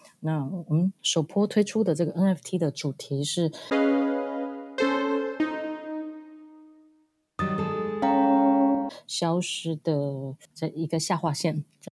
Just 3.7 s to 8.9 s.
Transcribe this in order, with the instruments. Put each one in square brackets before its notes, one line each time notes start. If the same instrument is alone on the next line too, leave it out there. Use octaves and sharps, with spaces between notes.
[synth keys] C#4 G#4 B4 D#5 F5
C#4 A4 C5
D#4
[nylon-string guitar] D#3 F#3 G3 [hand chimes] D#6 A6
[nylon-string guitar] G#3 A4
[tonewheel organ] C#4 [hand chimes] F5 G5 A#5